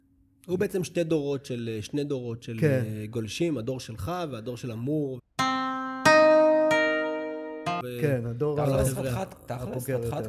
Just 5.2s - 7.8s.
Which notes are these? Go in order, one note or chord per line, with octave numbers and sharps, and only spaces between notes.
C4
D#4
A#4
F3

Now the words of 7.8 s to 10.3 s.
ו... כן, הדור חתיכת- תכלס חתיכת.